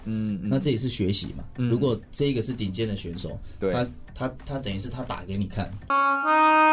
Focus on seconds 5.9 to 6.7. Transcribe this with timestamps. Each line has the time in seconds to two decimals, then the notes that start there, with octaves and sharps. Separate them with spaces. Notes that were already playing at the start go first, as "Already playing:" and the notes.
Already playing: C#4
6.25 D#4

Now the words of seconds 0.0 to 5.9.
嗯，嗯，那这也是学习嘛。嗯，如果这一个是顶尖的选手，对，他他他等于是他打给你看，